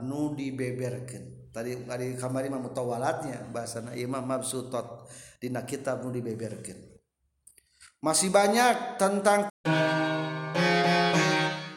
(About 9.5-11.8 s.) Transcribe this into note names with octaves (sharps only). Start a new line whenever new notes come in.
C3 D#3
C#3 F3
C#3 F3
D#3 F#3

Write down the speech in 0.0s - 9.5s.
nu dibeberkeun tadi tadi kamari mah mutawalatnya bahasana imam mabsutot dina kitab nu dibeberkeun. Masih banyak tentang